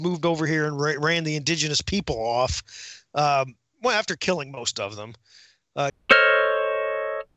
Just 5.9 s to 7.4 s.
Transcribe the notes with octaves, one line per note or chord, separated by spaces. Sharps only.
A4 C5 C#5 D#5 F6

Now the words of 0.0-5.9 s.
moved over here and ra- ran the indigenous people off. Um, well, after killing most of them, uh,